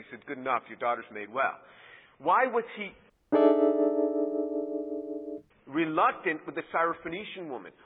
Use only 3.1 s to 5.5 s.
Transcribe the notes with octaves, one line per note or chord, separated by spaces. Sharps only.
D4 D#4 G#4 A4 D5 E5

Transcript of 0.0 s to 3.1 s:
He said, good enough, your daughter's made well. Why was he